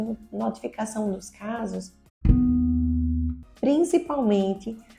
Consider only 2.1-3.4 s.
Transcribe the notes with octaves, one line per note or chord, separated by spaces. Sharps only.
D#2 B3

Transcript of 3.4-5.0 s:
principalmente